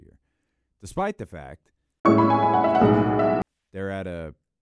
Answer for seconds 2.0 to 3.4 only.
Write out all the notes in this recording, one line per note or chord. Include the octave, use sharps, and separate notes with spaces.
A2 G#3 C#4 E4 C#6
B5
G#5
G#5
F#5
E5
F#5
B1 A2 G#3 D#4
E5